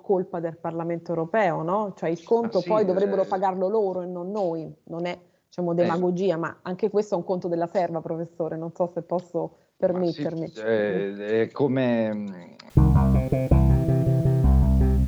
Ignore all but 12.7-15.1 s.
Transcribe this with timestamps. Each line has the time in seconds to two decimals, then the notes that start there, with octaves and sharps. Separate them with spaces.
12.77 C2 D#3
12.95 C2
13.14 C3
13.32 C3
13.51 C2 E3
13.70 C3
13.88 C3
14.06 C3
14.25 C3
14.44 C2
14.62 C2
14.81 C3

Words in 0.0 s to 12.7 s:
colpa del Parlamento Europeo, no? Cioè il conto ah, sì, poi dovrebbero eh... pagarlo loro e non noi, non è diciamo eh. demagogia, eh. ma anche questo è un conto della serva, professore, non so se posso permettermi. Sì, eh, come,